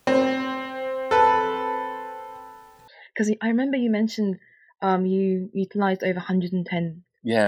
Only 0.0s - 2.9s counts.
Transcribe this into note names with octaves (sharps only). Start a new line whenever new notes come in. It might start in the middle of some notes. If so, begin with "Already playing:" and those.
C4
A4 B4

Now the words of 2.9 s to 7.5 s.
Because I remember you mentioned um, you utilized over 110 yeah.